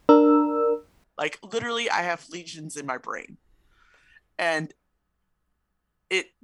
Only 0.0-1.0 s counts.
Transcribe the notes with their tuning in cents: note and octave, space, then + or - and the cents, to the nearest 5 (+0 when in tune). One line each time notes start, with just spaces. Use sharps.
D4 +15 A#4 +0 E6 +0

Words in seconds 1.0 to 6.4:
Like literally, I have lesions in my brain. And it,